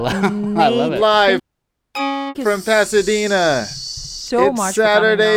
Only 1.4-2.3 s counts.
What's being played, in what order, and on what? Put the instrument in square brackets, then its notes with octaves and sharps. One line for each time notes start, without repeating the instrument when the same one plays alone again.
[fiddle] C#4 [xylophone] G#5 D#6 D7